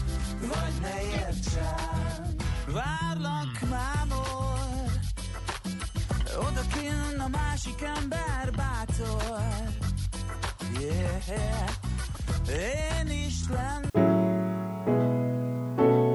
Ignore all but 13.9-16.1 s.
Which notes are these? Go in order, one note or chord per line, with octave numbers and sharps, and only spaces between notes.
A2 F#3 C#4 E4 G#4
B2 G#3 B3 E4 G#4
B2 A3 C#4 F#4 A4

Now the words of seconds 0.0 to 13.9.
Vagy ne értsen Várlak mámor Oda kinn a másik ember